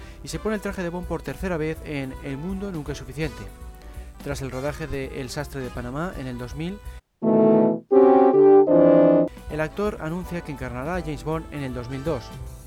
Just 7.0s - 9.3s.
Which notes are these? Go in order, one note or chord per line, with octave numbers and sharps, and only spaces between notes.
B2 D#3 E3 A3
C4 C#4 F#4 G4
D3 G4
F2 E3 F3 D4 C5 D#5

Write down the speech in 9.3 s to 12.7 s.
el actor anuncia que encarnará a James Bond en el 2002.